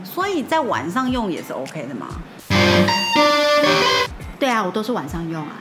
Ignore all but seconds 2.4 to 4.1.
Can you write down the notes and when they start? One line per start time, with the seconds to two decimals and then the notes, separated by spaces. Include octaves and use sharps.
2.51 G2 F3
2.89 A#5
3.16 D4
3.64 G4 C#5
3.82 B4 C6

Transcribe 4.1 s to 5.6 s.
对啊，我都是晚上用啊。